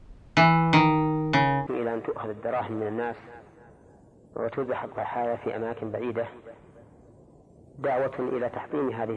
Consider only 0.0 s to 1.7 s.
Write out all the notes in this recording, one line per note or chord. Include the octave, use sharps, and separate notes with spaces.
E3
D#3
C#3